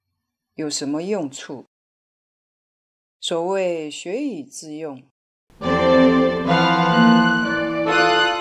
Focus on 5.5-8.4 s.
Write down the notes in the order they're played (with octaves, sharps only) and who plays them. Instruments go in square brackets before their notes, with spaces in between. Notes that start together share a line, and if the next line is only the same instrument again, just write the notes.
[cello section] E2 F3 C4 [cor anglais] G4 [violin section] A4 C5 D5
[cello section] E3 [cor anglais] F3 [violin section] B4 F5 F#5
[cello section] E3 A#3 [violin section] F#6
[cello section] E3 D5
[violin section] F4 D#6 F#6 [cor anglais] A4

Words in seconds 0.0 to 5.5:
有什么用处？所谓学以致用。